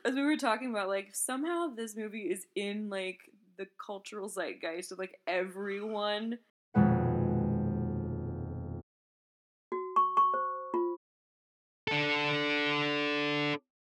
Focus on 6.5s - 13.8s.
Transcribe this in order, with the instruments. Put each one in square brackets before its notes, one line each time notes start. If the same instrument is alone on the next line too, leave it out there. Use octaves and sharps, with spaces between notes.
[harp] D#1 F2 B2 G#3 B4 F#5
[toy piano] F#4
C#6
C#6
C5
F4
[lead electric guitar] D4 A4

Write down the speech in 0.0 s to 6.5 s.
as we were talking about, like somehow this movie is in like the cultural zeitgeist of like everyone